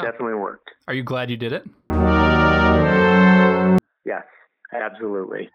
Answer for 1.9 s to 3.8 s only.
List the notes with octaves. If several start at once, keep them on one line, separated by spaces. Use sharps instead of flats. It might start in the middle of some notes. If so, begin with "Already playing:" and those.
Already playing: D#2 D#3 F#3
A#4 D5
F#2 F#3 A4 C5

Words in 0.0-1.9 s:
Definitely worked. Are you glad you did it?